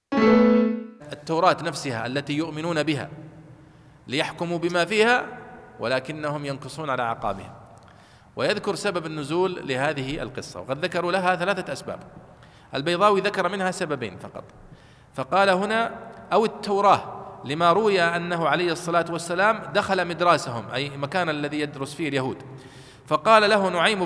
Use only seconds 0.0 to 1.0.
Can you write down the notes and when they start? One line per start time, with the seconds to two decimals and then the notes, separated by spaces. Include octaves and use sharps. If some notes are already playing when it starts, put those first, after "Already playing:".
0.12 C#4
0.17 A3
0.22 A4
0.27 B3